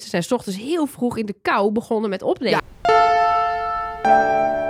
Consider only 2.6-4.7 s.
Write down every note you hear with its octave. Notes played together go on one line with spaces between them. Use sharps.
A4 F5
D2 A4 E5 G5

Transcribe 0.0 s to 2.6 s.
Ze zijn s ochtends heel vroeg in de kou begonnen met opnemen.